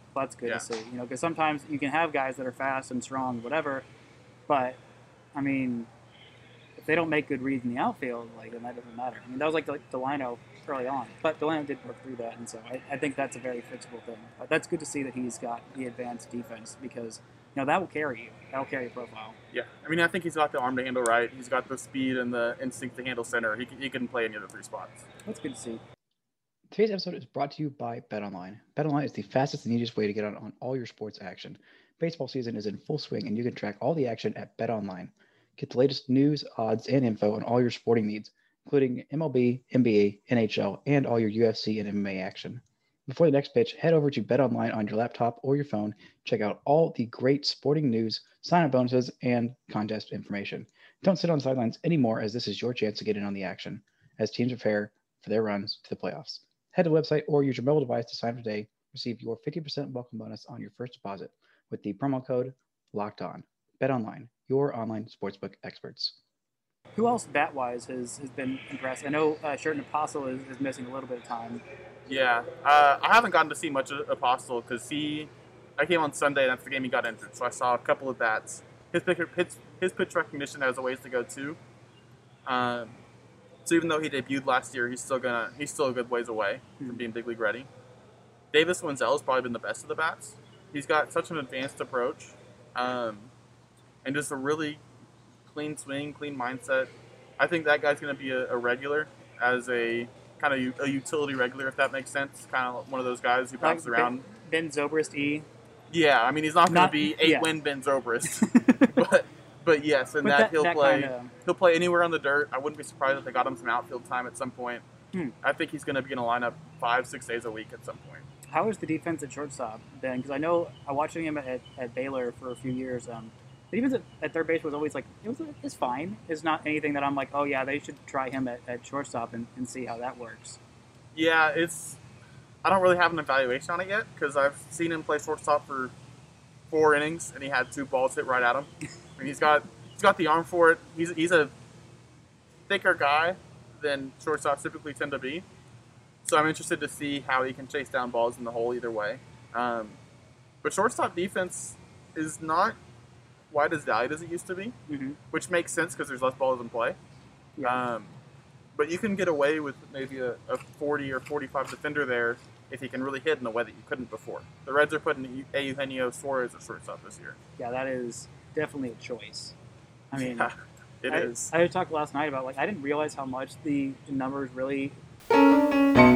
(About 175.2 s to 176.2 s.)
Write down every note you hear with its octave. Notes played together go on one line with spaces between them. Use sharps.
C#4 A4 A#4
D4
C#4
B1 B3 D#5 A5 C6 C#7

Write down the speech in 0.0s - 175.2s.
That's good yeah. to see. You know, because sometimes you can have guys that are fast and strong, whatever, but I mean, if they don't make good reads in the outfield, like then that doesn't matter. I mean, that was like the Delino early on, but Delino did work through that, and so I, I think that's a very fixable thing. But that's good to see that he's got the advanced defense because you know that will carry you. That will carry your profile. Yeah, I mean, I think he's got the arm to handle right. He's got the speed and the instinct to handle center. He can, he can play any of the three spots. That's good to see. Today's episode is brought to you by BetOnline. BetOnline is the fastest and easiest way to get on, on all your sports action. Baseball season is in full swing, and you can track all the action at BetOnline. Get the latest news, odds, and info on all your sporting needs, including MLB, NBA, NHL, and all your UFC and MMA action. Before the next pitch, head over to BetOnline on your laptop or your phone. Check out all the great sporting news, sign-up bonuses, and contest information. Don't sit on sidelines anymore, as this is your chance to get in on the action as teams prepare for their runs to the playoffs. Head to the website or use your mobile device to sign up today. Receive your 50% welcome bonus on your first deposit with the promo code Locked On. Bet online, your online sportsbook experts. Who else bat wise has, has been impressed? I know uh, Sherten Apostel is, is missing a little bit of time. Yeah, uh, I haven't gotten to see much of Apostel because he, I came on Sunday, and that's the game he got injured. So I saw a couple of bats. His pitch, his, his pitch recognition has a ways to go too. Um, so even though he debuted last year, he's still gonna he's still a good ways away from being big league ready. Davis Wendzel has probably been the best of the bats. He's got such an advanced approach, um, and just a really clean swing, clean mindset. I think that guy's going to be a, a regular as a kind of a utility regular, if that makes sense. Kind of one of those guys who bounces Like around. Ben, ben Zobrist E. Yeah, I mean he's not going to be eight yeah. win Ben Zobrist, but but yes, and But that, that- he'll that play. kinda- He'll play anywhere on the dirt. I wouldn't be surprised if they got him some outfield time at some point. Hmm. I think he's going to be in a lineup five, six days a week at some point. How is the defense at shortstop, then? Because I know I watching him at, at Baylor for a few years. Um, the defense at, at third base was always like it was it's fine. It's not anything that I'm like, oh yeah, they should try him at, at shortstop and, and see how that works. Yeah, it's. I don't really have an evaluation on it yet because I've seen him play shortstop for four innings and he had two balls hit right at him. I mean, he's got he's got the arm for it. He's he's a thicker guy than shortstops typically tend to be. So I'm interested to see how he can chase down balls in the hole either way. Um, but shortstop defense is not wide as valued as it used to be, Mm-hmm. which makes sense because there's less balls in play. Yeah. Um, but you can get away with maybe a, a 40 or 45 defender there if he can really hit in a way that you couldn't before. The Reds are putting Eugenio Suarez at shortstop this year. yeah, that is definitely a choice. I mean, Yeah, it I, is. I had talked last night about like I didn't realize how much the numbers really